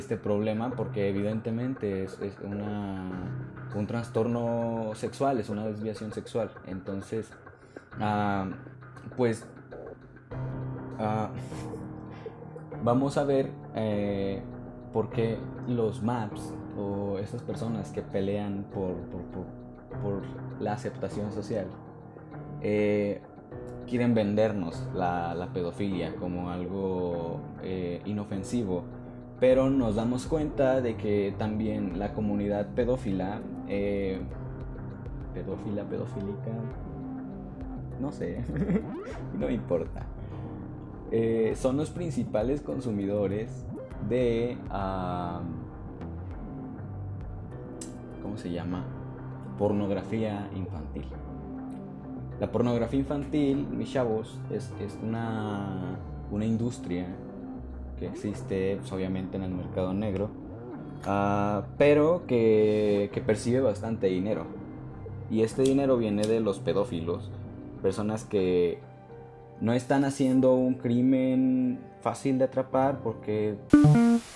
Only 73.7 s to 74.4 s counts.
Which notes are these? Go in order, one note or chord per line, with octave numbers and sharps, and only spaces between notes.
D4
D3
A#3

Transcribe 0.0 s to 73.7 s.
este problema porque evidentemente es, es una un trastorno sexual, es una desviación sexual. Entonces, ah, pues ah, vamos a ver eh, por qué los MAPS o esas personas que pelean por, por, por- la aceptación social eh, quieren vendernos la, la pedofilia como algo eh, inofensivo pero nos damos cuenta de que también la comunidad pedófila, eh, pedófila, pedofílica, no sé, no importa, eh, son los principales consumidores de, ¿cómo se llama? Pornografía infantil. La pornografía infantil, mis chavos, es, es una, una industria que existe pues, obviamente en el mercado negro, ah, pero que, que percibe bastante dinero. Y este dinero viene de los pedófilos, personas que no están haciendo un crimen fácil de atrapar porque